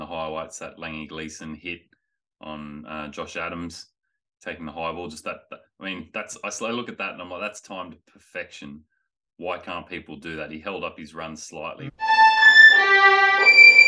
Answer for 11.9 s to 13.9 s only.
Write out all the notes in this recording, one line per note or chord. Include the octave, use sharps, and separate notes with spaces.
A5
A6
G4
D7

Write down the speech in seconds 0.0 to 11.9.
the highlights that Langi Gleeson hit on uh, Josh Adams taking the high ball. Just that, that- I mean, that's I slowly look at that and I'm like, that's timed to perfection. Why can't people do that? He held up his run slightly